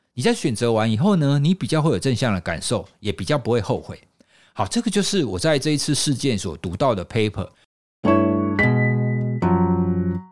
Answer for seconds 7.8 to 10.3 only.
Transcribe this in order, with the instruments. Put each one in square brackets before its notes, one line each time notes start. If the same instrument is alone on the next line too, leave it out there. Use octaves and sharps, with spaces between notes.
[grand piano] G2 C#5 C#6 [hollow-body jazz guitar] A3 E4
[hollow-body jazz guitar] B2 G#3 [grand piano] B6
[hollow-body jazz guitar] F#2 F3 [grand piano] F#3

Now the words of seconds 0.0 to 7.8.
你在选择完以后呢，你比较会有正向的感受，也比较不会后悔。好，这个就是我在这一次事件所读到的 paper